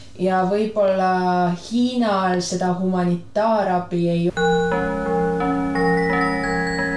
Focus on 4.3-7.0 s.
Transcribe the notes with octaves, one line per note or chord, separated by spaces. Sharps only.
F3 F#6
G#3 C#4
F3
G#3 C#4
F3 A#6
B6
G#3 C#4
A#6
F3 G#6
G#6
G#3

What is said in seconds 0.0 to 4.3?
ja võib-olla Hiinal seda humanitaarabi ei